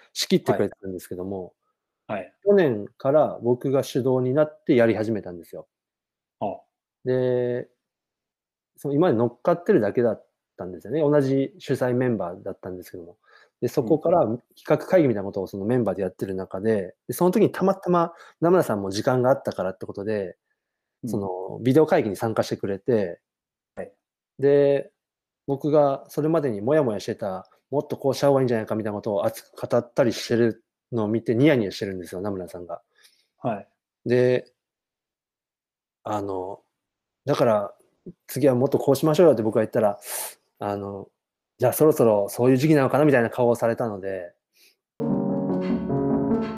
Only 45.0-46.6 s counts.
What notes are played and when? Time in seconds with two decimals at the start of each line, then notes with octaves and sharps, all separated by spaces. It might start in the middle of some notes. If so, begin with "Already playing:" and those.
Already playing: D3 A#3 C#4
45.10 G3
45.30 C#4
45.49 F#3
45.69 D2
45.89 C#3
46.10 D2
46.30 A3